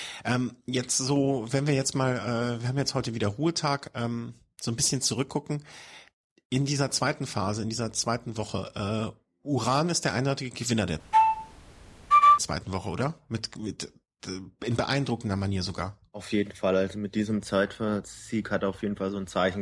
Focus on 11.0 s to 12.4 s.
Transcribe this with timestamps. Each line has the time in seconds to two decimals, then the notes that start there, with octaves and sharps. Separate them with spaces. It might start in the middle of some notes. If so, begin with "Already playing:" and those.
11.13 A5
12.11 D6
12.21 D6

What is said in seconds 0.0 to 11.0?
Ähm, jetzt so, wenn wir jetzt mal, äh, wir haben jetzt heute wieder Ruhetag, ähm, so ein bisschen zurückgucken. In dieser zweiten Phase, in dieser zweiten Woche, äh, Uran ist der eindeutige Gewinner der